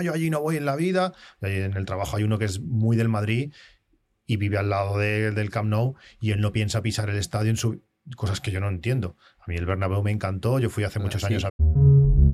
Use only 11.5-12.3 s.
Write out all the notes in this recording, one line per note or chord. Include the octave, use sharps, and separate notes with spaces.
D#2
C#3
F1
C#2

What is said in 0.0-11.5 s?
yo allí no voy en la vida. En el trabajo hay uno que es muy del Madrid y vive al lado de- del Camp Nou y él no piensa pisar el estadio en su. Cosas que yo no entiendo. A mí el Bernabéu me encantó. Yo fui hace Ah, muchos sí. años a